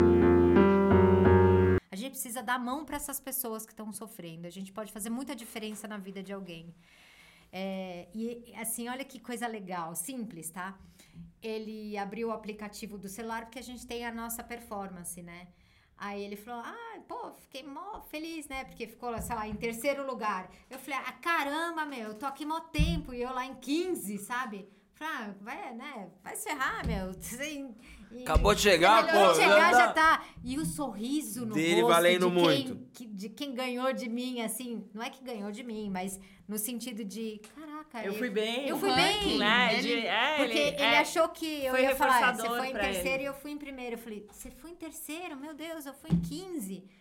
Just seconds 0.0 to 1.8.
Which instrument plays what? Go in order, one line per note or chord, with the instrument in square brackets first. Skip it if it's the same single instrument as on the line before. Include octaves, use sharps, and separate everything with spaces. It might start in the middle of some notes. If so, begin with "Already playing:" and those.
Already playing: [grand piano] F2 G3 A#3
F2
G3
F#2
F#2